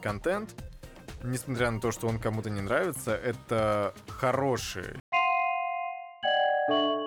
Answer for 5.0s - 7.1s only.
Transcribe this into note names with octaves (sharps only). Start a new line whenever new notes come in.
F5 F#5 C6 C7 D#7 F7
D5 D#5 F#5 G5 G#6 F#7
D4 A4 E5 C#6 F#7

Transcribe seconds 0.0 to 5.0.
контент, несмотря на то, что он кому-то не нравится, это хорошие